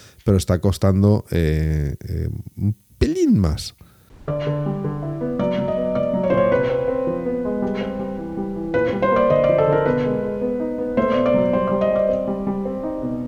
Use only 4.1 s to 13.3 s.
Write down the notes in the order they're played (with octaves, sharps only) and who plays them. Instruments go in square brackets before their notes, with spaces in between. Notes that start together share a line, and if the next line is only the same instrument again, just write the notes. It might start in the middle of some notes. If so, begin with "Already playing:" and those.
[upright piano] D3 [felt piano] D5
[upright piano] D3
G3
D3
E4
B3
[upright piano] F#3 [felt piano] D5
[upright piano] F#3
[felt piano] D#5
[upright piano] B3
[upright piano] F#3 [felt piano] D5
[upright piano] F#3
[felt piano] C#5
[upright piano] A#2 [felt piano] C5
[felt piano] C#5
[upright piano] C3 [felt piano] B4
[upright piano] C4
C4
F3
B3
G#3
G3
C4
G3
E3
G3
E3
[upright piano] A#2 [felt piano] B4
[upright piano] G3 [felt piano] B4
[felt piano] C5
[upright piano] A#3 [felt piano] D5
[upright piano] D3 [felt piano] D#5
[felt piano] D5
[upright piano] F3
[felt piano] A4
[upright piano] D3
[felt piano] A#4
[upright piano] B2 [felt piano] B4
[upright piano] G#3
G#3
B3
D#4
B3
[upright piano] A3 [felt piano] C5
[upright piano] B2 [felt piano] D5
[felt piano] D5
[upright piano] F#3
[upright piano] G3 [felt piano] C5
[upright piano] G3 [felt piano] D5
[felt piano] D#5
[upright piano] G3 [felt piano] D5
[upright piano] C4
G3
G3
C4
D#4
B2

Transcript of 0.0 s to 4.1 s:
pero está costando eh, eh, un pelín más.